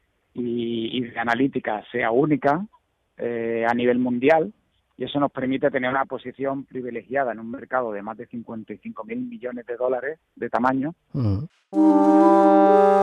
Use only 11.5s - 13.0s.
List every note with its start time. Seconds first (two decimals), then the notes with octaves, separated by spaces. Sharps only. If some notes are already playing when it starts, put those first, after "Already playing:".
11.74 G3 D#4
11.90 D4
12.05 D#4
12.21 E4
12.43 D#4
12.66 G#4